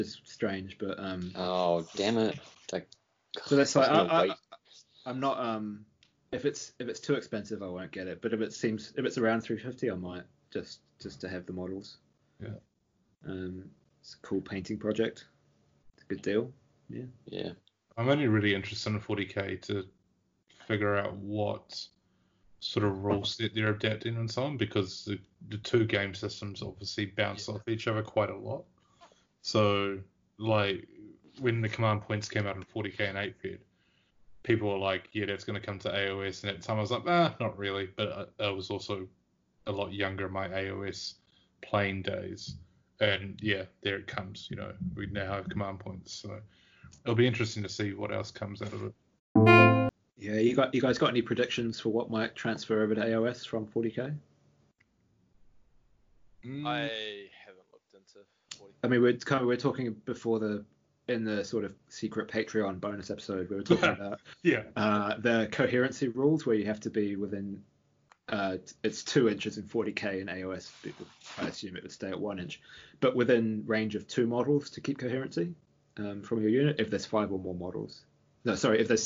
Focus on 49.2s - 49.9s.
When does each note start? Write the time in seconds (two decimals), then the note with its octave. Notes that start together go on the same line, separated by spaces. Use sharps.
49.35 A2
49.47 F4
49.58 C4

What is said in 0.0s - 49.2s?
is strange, but um. Oh, damn it. Like, so that's like I was gonna I, I, wait. I'm not um. If it's if it's too expensive, I won't get it. But if it seems if it's around 350, I might just just to have the models. Yeah. Um, it's a cool painting project. It's a good deal. yeah. Yeah. I'm only really interested in 40k to figure out what sort of rule set they're adapting and so on because the, the two game systems obviously bounce off each other quite a lot. So, like, when the command points came out in 40k and 8 people were like, yeah, that's going to come to AOS. And at the time I was like, ah, not really. But I, I was also a lot younger in my AOS playing days. And yeah, there it comes. You know, we now have command points. So it'll be interesting to see what else comes out of it.